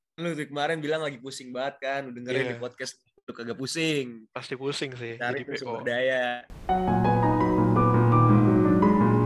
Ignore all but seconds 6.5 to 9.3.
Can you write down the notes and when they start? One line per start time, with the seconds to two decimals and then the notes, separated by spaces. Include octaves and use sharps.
6.69 F#3 F#5
6.87 A#2 G#5
7.04 B3 G#5
7.23 D#4 A#5
7.40 F#3 B5
7.58 A#2
7.76 B3 D6
7.94 A#2
8.11 D#3 D6
8.29 G#2
8.47 F#3
8.65 D4
8.82 G#3 B5
9.01 A#2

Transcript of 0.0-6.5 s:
Lu tuh kemarin bilang lagi pusing banget kan, udah dengerin yeah. di podcast lu kagak pusing. Pasti pusing sih. Cari sumber daya.